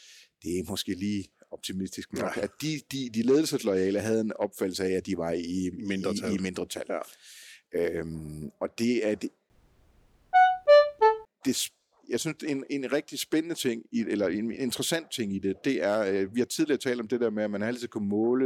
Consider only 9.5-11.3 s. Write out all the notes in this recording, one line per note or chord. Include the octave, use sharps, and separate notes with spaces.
F#5
D5
A4